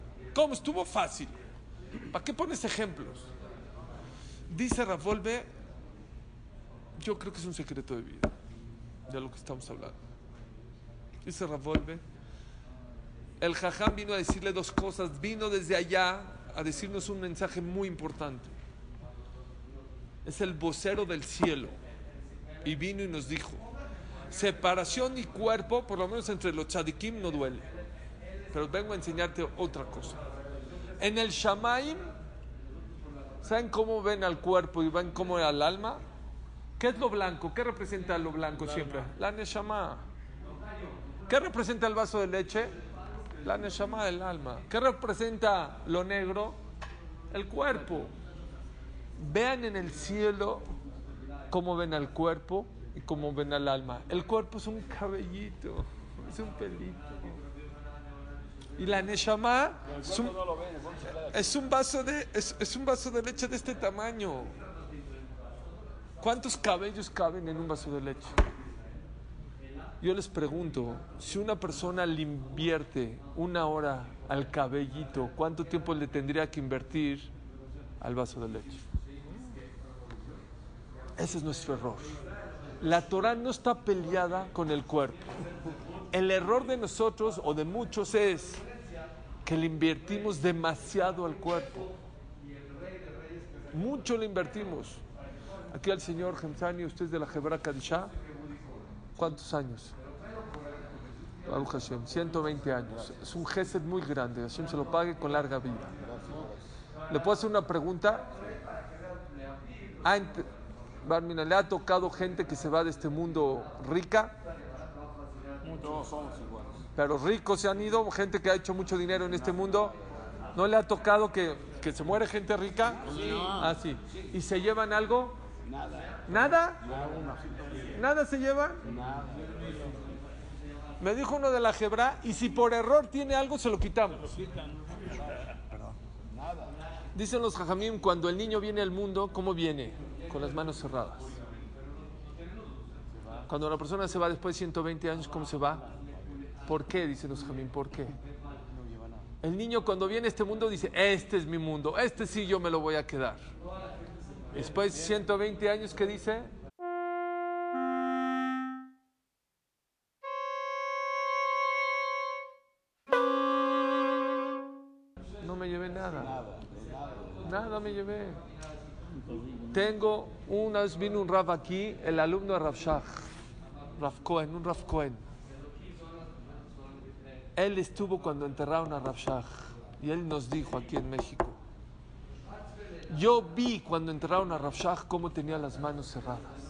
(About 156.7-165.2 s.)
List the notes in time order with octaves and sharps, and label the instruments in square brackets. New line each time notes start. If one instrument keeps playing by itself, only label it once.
[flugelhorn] F4
[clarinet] C4
[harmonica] C5 C#5
[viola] C#4 [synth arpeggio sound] B4 [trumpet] C5 [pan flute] D6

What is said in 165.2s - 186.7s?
no me llevé nada. Nada me llevé. Tengo, una vez vino un Rav aquí, el alumno de Rav Shach, Rav Cohen, un Rav Cohen. Él estuvo cuando enterraron a Rav Shach y él nos dijo aquí en México, yo vi cuando enterraron a Rav Shach cómo tenía las manos cerradas.